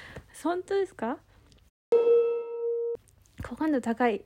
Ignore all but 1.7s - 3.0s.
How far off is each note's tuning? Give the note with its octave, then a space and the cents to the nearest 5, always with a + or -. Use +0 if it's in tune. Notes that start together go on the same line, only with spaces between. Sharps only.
A#4 +10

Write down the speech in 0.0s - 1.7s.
本当ですか？